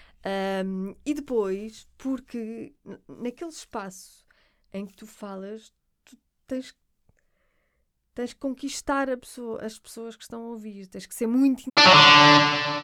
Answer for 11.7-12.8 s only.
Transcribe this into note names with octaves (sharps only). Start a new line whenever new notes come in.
D4
F#3
D3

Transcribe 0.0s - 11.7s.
Ahm, e depois, porque naquele espaço em que tu falas, tu tens, tens que conquistar a pessoa, as pessoas que estão a ouvir, tens que ser muito